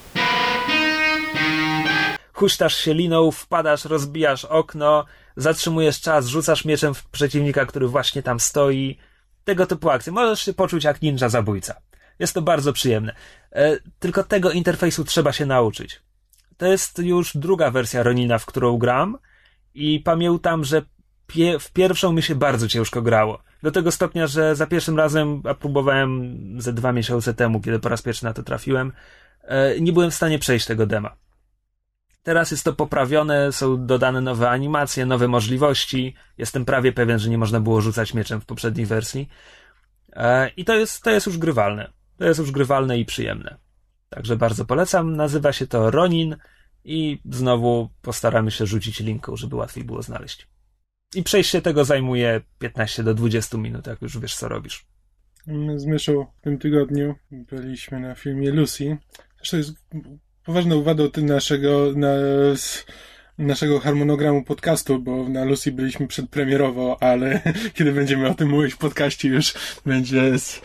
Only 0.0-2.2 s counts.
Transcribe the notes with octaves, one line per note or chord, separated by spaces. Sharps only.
A#3 B4
D#4
D#3
G#4 G5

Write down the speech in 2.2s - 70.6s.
huśtasz się liną, wpadasz, rozbijasz okno, zatrzymujesz czas, rzucasz mieczem w przeciwnika, który właśnie tam stoi. Tego typu akcje. Możesz się poczuć jak ninja zabójca. Jest to bardzo przyjemne. E, tylko tego interfejsu trzeba się nauczyć. To jest już druga wersja Ronina, w którą gram i pamiętam, że pie w pierwszą mi się bardzo ciężko grało. Do tego stopnia, że za pierwszym razem, a próbowałem ze dwa miesiące temu, kiedy po raz pierwszy na to trafiłem, e, nie byłem w stanie przejść tego dema. Teraz jest to poprawione, są dodane nowe animacje, nowe możliwości. Jestem prawie pewien, że nie można było rzucać mieczem w poprzedniej wersji. E, I to jest, to jest już grywalne. To jest już grywalne i przyjemne. Także bardzo polecam. Nazywa się to Ronin i znowu postaramy się rzucić linką, żeby łatwiej było znaleźć. I przejście tego zajmuje 15 do 20 minut, jak już wiesz, co robisz. My z Myszą w tym tygodniu byliśmy na filmie Lucy. Zresztą jest poważną wadą naszego, na, naszego harmonogramu podcastu, bo na Lucy byliśmy przedpremierowo, ale kiedy będziemy o tym mówić w podcaście już będzie,